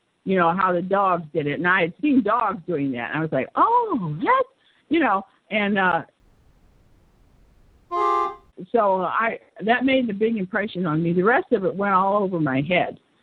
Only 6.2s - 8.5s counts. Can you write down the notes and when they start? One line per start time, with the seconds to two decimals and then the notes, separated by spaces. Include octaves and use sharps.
7.91 F4
7.95 G#4
8.00 G4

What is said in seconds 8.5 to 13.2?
so i that made a big impression on me. The rest of it went all over my head.